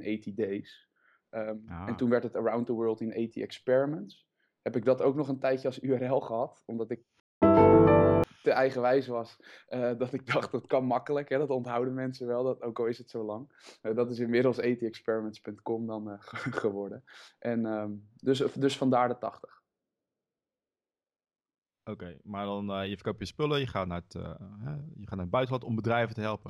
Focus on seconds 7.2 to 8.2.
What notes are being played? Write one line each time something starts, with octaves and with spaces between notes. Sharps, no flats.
G2 E4
G1 A4
E3 A4
E3 D5
E3